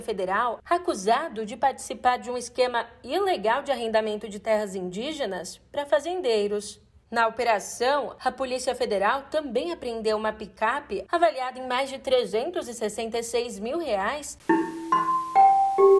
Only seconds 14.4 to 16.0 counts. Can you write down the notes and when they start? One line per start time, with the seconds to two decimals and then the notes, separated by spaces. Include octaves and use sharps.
14.49 E4
14.92 C6
15.36 G5
15.78 G4